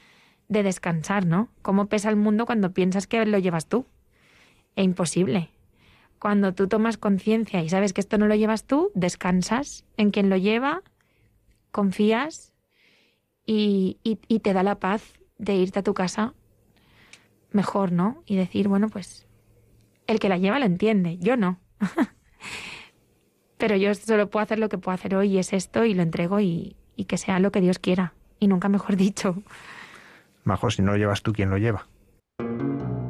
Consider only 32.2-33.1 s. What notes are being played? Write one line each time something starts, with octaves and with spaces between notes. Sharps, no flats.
A#2
C#3
B1